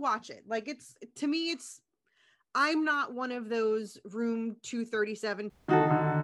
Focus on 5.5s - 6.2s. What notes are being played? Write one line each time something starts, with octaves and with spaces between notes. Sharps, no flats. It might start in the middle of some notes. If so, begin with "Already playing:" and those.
D#3 D#4 F#4 A4
D#3
D3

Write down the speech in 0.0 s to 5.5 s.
watch it. Like it's to me, it's. I'm not one of those room 237